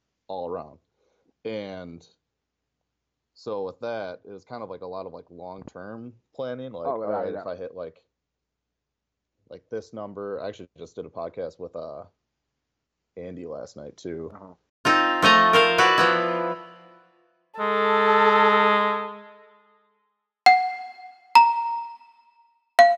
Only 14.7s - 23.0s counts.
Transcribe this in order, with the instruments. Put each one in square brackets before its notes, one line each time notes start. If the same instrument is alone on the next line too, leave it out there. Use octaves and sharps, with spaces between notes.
[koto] C4 D#4 F4
F3 A3 D#5 A#5
A#4 C5 F5
E4 F#4 B4 D5
F3 B3 E4
[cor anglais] G#3 [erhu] A4
[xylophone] F#5
A#5
F5